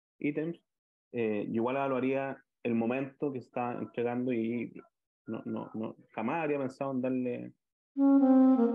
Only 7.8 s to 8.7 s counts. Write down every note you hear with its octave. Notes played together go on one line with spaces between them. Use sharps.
C#4
C4
A#3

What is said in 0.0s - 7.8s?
ítems, eh, yo igual evaluaría el momento que está entregando y no, no, no, jamás habría pensado en darle